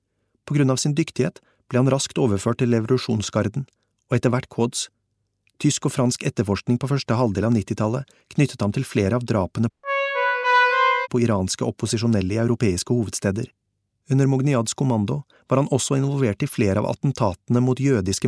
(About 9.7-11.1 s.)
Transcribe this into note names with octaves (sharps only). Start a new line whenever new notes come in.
C#5
B4
B4
C5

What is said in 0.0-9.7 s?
På grunn av sin dyktighet ble han raskt overført til revolusjonsgarden, og etter hvert Quds. Tysk og fransk etterforskning på første halvdel av 90-tallet knyttet ham til flere av drapene